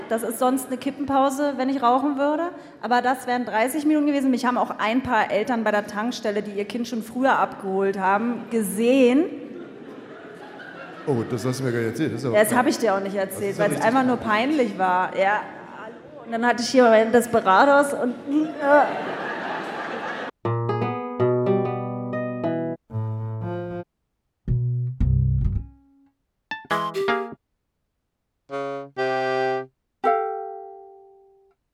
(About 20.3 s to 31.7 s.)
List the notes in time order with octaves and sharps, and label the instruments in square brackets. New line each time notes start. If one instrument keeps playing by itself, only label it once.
[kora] A#2
G#4
B3
B2
G3
B3
D#5
E3
[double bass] A2
F3
[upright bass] B2 B3
C2 G2
G#1 F#2
C#4
[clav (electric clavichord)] A5
[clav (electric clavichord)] E3 G#3 [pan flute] C6
[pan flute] G4
[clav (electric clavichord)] A#3 G#4 F5
[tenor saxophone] C#3
[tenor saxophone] C3 [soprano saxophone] G4
[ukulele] G4 A4 F5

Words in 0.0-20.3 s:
Das ist sonst eine Kippenpause, wenn ich rauchen würde. Aber das wären 30 Minuten gewesen. Mich haben auch ein paar Eltern bei der Tankstelle, die ihr Kind schon früher abgeholt haben, gesehen. Oh, das hast du mir gar nicht erzählt. Das, Ja, das habe ich dir auch nicht erzählt, weil es einfach nur peinlich war. Ja, hallo. Und dann hatte ich hier meinen Desperados und äh,